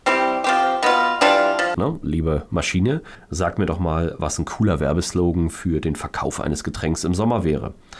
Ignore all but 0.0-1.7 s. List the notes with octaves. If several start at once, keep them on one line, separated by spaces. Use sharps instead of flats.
G3 C4 E4 G4
F3 C4 G4
B2 B3 F4
E3 G3 D4 F4
F3